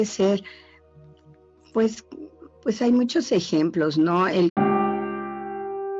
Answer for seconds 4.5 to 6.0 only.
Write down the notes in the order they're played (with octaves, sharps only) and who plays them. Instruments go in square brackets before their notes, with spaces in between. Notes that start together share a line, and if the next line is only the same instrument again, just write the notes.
[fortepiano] C#2 [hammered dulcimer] G4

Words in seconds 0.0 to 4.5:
ser pues pues hay muchos ejemplos, ¿no? El